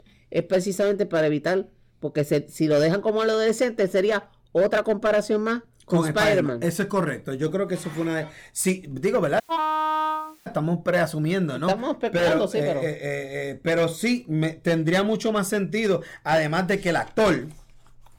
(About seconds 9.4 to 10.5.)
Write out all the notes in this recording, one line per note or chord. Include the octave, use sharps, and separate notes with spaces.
E4
D#4